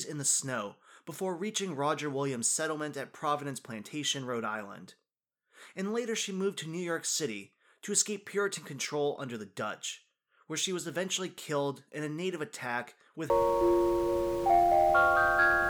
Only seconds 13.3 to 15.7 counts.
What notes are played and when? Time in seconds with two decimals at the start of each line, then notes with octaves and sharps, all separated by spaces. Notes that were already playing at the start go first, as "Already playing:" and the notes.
Already playing: F4 A#4 C#5 A#5 C#6
13.61 F4
14.06 A#4 C#5
14.46 G5
14.49 F4 F5
14.72 D#5 G5
14.94 C5 C#6 F6
15.16 D#6 G6
15.38 F4 F6 G#6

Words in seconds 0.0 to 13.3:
in the snow before reaching Roger Williams' settlement at Providence Plantation, Rhode Island. And later she moved to New York City to escape Puritan control under the Dutch, where she was eventually killed in a native attack with